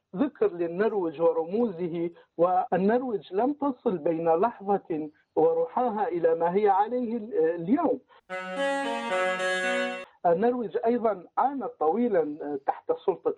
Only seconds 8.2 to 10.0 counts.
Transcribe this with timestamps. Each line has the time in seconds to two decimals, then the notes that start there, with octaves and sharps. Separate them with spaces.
8.30 F#3
8.57 C#4
8.84 A#3
9.10 F#3
9.37 F#3
9.63 B3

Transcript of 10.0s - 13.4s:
النرويج أيضا عانت طويلا تحت سلطة